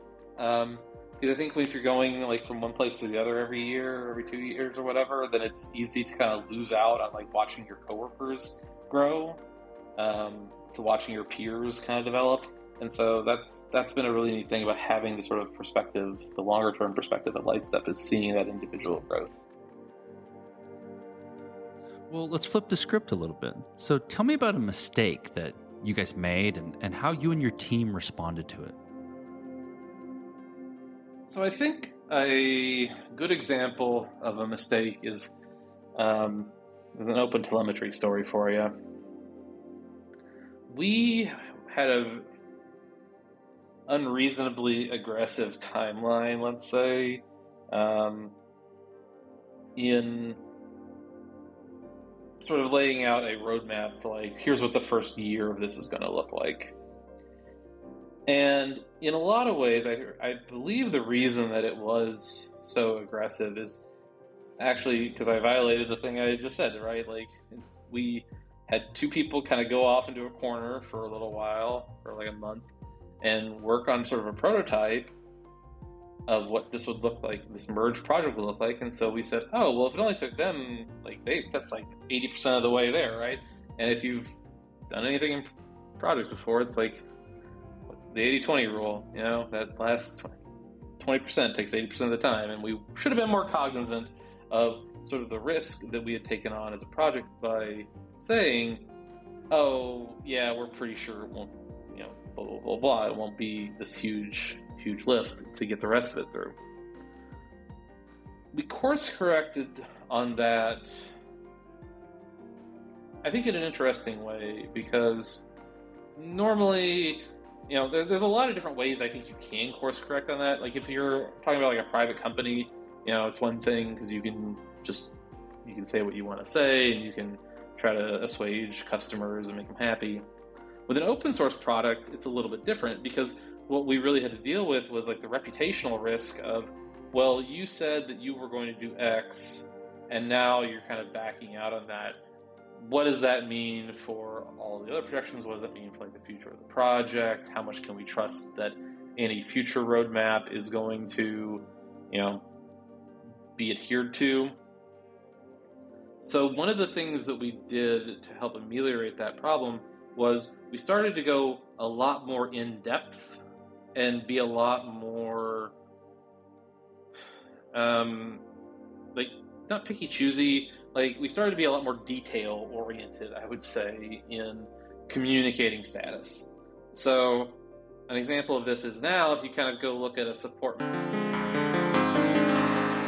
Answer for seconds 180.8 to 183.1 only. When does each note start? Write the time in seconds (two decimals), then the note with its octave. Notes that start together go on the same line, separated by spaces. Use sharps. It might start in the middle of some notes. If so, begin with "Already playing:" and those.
Already playing: D3 C4
180.93 F3
181.13 G#3
181.33 F2
181.54 D3
181.74 F3
181.94 G#2 C4
182.15 D#3 D4
182.35 G#3 D4
182.49 C4
182.55 G#1
182.76 G#2 C4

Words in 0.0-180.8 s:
Um, because I think if you're going like from one place to the other every year, every two years or whatever, then it's easy to kind of lose out on like watching your coworkers grow, um, to watching your peers kind of develop. And so that's that's been a really neat thing about having the sort of perspective, the longer term perspective of Lightstep is seeing that individual growth. Well, let's flip the script a little bit. So tell me about a mistake that you guys made and, and how you and your team responded to it. So I think a good example of a mistake is um, an open telemetry story for you. We had a unreasonably aggressive timeline, let's say, um, in sort of laying out a roadmap for like, here's what the first year of this is going to look like. And in a lot of ways, I, I believe the reason that it was so aggressive is actually because I violated the thing I just said, right? Like, we had two people kind of go off into a corner for a little while, for like a month, and work on sort of a prototype of what this would look like, this merged project would look like. And so we said, oh, well, if it only took them, like, they, that's like 80% of the way there, right? And if you've done anything in projects before, it's like the 80 20 rule, you know, that last 20% takes 80% of the time. And we should have been more cognizant of sort of the risk that we had taken on as a project by saying, oh, yeah, we're pretty sure it won't, you know, blah, blah, blah, blah. It won't be this huge, huge lift to get the rest of it through. We course corrected on that, I think, in an interesting way because normally, you know, there, there's a lot of different ways I think you can course correct on that. Like if you're talking about like a private company, you know, it's one thing because you can just you can say what you want to say and you can try to assuage customers and make them happy. With an open source product, it's a little bit different because what we really had to deal with was like the reputational risk of, well, you said that you were going to do X, and now you're kind of backing out on that. What does that mean for all the other projections? What does that mean for like the future of the project? How much can we trust that any future roadmap is going to, you know, be adhered to? So, one of the things that we did to help ameliorate that problem was we started to go a lot more in depth and be a lot more, um, like, not picky choosy. Like, we started to be a lot more detail oriented, I would say, in communicating status. So, an example of this is now if you kind of go look at a support